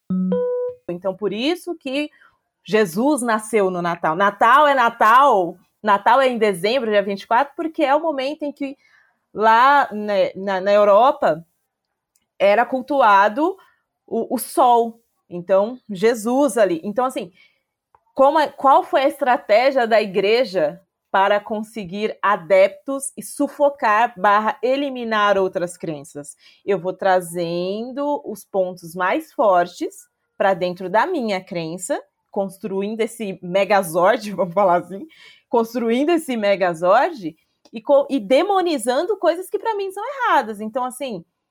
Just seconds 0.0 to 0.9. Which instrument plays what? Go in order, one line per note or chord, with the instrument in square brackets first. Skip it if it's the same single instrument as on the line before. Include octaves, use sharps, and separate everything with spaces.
[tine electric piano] F#3
B4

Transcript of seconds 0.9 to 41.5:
Então, por isso que Jesus nasceu no Natal. Natal é Natal, Natal é em dezembro, dia 24, porque é o momento em que lá né, na, na, Europa era cultuado o, o, sol. Então, Jesus ali. Então, assim, como, é, qual foi a estratégia da igreja para conseguir adeptos e sufocar barra eliminar outras crenças. Eu vou trazendo os pontos mais fortes para dentro da minha crença, construindo esse megazord, vamos falar assim, construindo esse megazord e, e demonizando coisas que para mim são erradas. Então, assim,